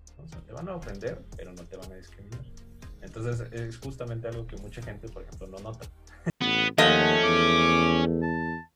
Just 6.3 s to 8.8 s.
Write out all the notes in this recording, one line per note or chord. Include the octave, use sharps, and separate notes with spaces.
A1 B3
D#2 F3 A3 C#4 D#5 F#5
E2 D6
A5